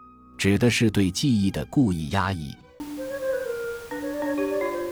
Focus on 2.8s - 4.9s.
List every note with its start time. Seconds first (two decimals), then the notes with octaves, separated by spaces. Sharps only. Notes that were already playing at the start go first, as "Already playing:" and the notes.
Already playing: D4
2.98 C5
3.09 C#5
3.21 C5
3.33 B4
3.44 A#4
3.91 D4 B4
4.02 C#5
4.14 D5
4.22 D4 C#5
4.37 G4 C#5
4.50 D5
4.60 F4 C#5
4.73 C5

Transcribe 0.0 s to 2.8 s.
指的是对记忆的故意压抑。